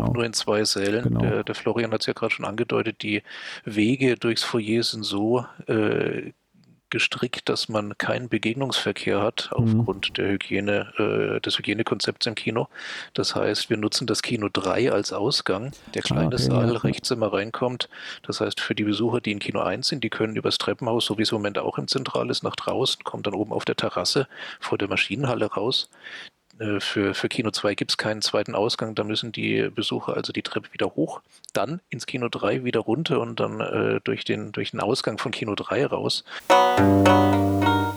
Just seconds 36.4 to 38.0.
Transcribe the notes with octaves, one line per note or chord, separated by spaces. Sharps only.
F#3 B3
G2 B2
F#3 B3
A#3
D#4 F#4 A#4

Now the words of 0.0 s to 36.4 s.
auch nur in zwei Sälen. Genau. Der, der, Florian hat es ja gerade schon angedeutet, die Wege durchs Foyer sind so äh, gestrickt, dass man keinen Begegnungsverkehr hat aufgrund mhm. der Hygiene, äh, des Hygienekonzepts im Kino. Das heißt, wir nutzen das Kino 3 als Ausgang. Der kleine ah, okay, Saal ja. rechts immer reinkommt. Das heißt, für die Besucher, die in Kino 1 sind, die können übers Treppenhaus, so wie es im Moment auch im Zentral ist, nach draußen, kommen dann oben auf der Terrasse vor der Maschinenhalle raus. Äh, für, für Kino 2 gibt es keinen zweiten Ausgang, da müssen die Besucher also die Treppe wieder hoch, dann ins Kino 3 wieder runter und dann äh, durch, den, durch den Ausgang von Kino 3 raus.